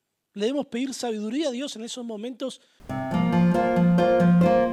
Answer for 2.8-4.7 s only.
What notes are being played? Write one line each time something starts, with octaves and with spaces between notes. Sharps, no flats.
C3
F3 A#3
F3
A#3 F4 C5
F3
A#3 F4 C5
F3
A#3 F4 C5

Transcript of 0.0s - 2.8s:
Le debemos pedir sabiduría a Dios en esos momentos